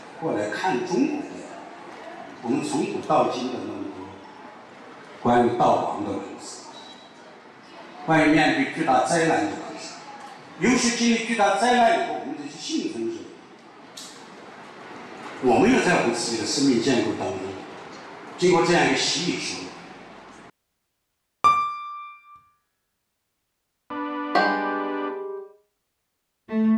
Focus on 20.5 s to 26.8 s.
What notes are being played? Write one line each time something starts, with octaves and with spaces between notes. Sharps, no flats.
D6
B3 D4
G3 G#3 G4
A3